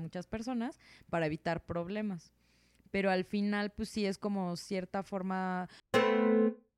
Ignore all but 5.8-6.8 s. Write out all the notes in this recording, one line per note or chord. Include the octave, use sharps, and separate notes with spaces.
A3 B3 C4